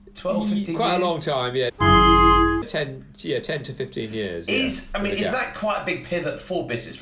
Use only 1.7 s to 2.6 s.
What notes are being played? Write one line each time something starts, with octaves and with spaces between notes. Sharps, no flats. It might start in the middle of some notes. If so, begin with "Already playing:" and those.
G#1 F#2 C#3 E4 G#4 C6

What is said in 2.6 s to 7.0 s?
Ten, yeah, ten to fifteen years. yeah, Is I mean, is gap. that quite a big pivot for business?